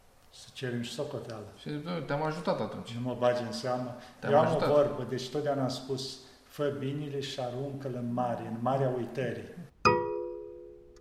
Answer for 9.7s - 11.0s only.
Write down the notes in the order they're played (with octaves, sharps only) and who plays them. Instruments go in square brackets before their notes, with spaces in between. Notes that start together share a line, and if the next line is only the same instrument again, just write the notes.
[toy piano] F4 G#4 B4 [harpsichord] D#6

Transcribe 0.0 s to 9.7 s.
Să cerem și socoteală. Și te-am ajutat atunci. Nu mă bagi în seamă. Te-am Eu am ajutat. o vorbă, deci totdeauna am spus, fă binele și aruncă-l în mare, în marea uitării.